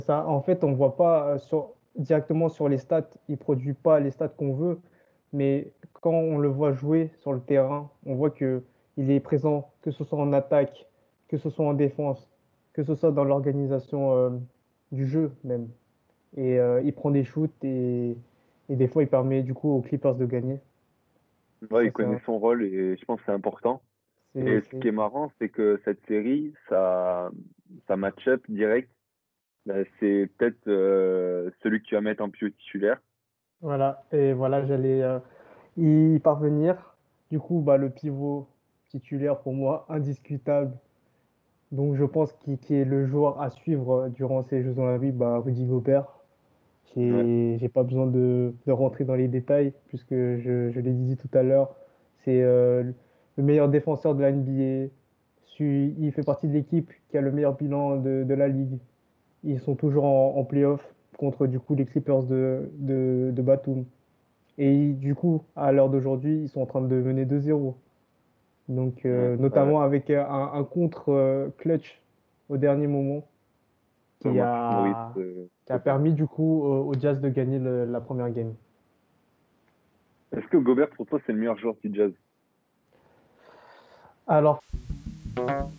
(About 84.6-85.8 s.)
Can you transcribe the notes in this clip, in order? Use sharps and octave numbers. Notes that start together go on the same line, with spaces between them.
B2
C#3
D#3
A2
B2
C#3
D#3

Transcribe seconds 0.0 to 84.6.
ça. En fait, on voit pas euh, sur, directement sur les stats, il produit pas les stats qu'on veut, mais quand on le voit jouer sur le terrain, on voit que il est présent, que ce soit en attaque, que ce soit en défense, que ce soit dans l'organisation euh, du jeu même. Et euh, il prend des shoots et, et des fois il permet du coup aux Clippers de gagner. Ouais, il connaît son rôle et je pense que c'est important. Et ce qui est marrant, c'est que cette série, ça, ça match-up direct. Ben, c'est peut-être euh, celui que tu vas mettre en pivot titulaire. Voilà, et voilà, j'allais euh, y parvenir. Du coup, bah, le pivot titulaire pour moi, indiscutable. Donc, je pense qu'il qui est le joueur à suivre euh, durant ces Jeux Olympiques, bah, Rudy Gobert. J'ai j'ai pas besoin de, de rentrer dans les détails, puisque je, je l'ai dit tout à l'heure, c'est euh, le meilleur défenseur de la NBA. Il fait partie de l'équipe qui a le meilleur bilan de, de la ligue. Ils sont toujours en, en playoff contre du coup les Clippers de, de, de Batum. Et du coup, à l'heure d'aujourd'hui, ils sont en train de mener 2-0. Donc, euh, Ouais, notamment avec euh, un, un contre euh, clutch au dernier moment qui a, qui a permis du coup au, au Jazz de gagner le- la première game. Est-ce que Gobert, pour toi, c'est le meilleur joueur du Jazz? Alors